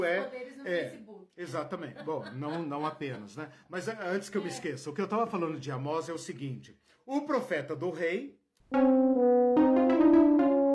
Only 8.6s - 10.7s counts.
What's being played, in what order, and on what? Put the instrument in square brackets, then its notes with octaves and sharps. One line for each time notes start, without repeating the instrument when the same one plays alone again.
[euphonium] C4 [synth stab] C#4
[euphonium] B3
[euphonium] C4 [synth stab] D#4
[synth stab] F4
E4
[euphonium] D4 [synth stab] D#4
[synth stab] E4
[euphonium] C#4 [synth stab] F4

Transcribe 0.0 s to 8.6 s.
é. é exatamente. Bom, não, não apenas, né? Mas antes que eu me é. esqueça, o que eu estava falando de Amós é o seguinte: o profeta do rei